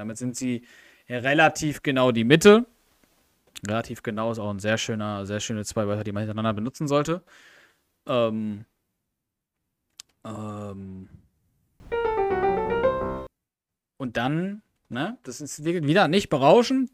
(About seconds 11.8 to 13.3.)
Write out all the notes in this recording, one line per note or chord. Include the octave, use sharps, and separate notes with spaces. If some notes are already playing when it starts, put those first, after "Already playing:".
A#4
A4
G4
C2 F#4
G4
F#3
A4
C2 A#4
C2 C5
C2